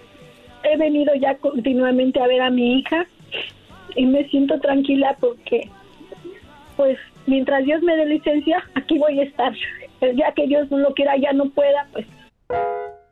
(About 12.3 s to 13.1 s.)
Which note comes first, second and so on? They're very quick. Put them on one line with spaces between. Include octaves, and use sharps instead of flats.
B4 F5 G#4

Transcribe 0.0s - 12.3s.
he venido ya continuamente a ver a mi hija y me siento tranquila porque pues mientras Dios me dé licencia, aquí voy a estar. El día que Dios no lo quiera, ya no pueda, pues